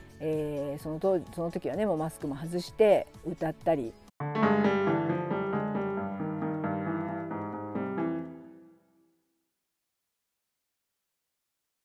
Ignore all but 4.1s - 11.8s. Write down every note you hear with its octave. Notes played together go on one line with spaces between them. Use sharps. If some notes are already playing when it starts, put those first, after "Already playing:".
D3
A3
G2 G#3
G2 G3
D3 E3
D3 F3
F#2 G3
D3 G#3
F#2 G3
G2
D#3
D#3
G2
E3
E3
G#2
G#2
C3 G3
F2 E3